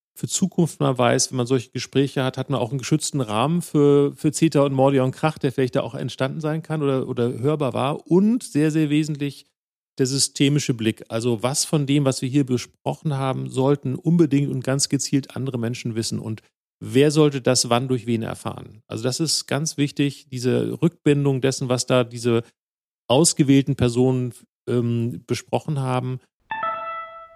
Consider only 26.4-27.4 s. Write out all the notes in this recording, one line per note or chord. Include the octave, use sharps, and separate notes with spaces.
A5
E5
E5